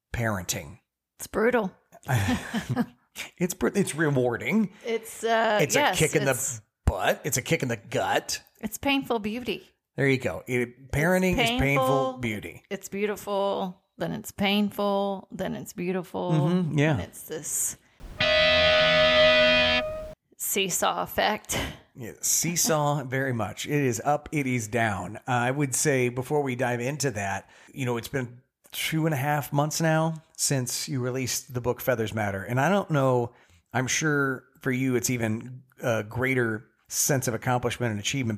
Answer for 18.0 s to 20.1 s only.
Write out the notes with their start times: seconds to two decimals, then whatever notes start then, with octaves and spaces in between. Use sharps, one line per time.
18.21 B3 D#5 E5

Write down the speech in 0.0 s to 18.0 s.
parenting. It's brutal. it's it's rewarding. It's uh, it's yes, a kick in it's, the butt. It's a kick in the gut. It's painful beauty. There you go. It, parenting It's is painful beauty. It's beautiful. Then it's painful. Then it's beautiful. Mhm, yeah. And it's this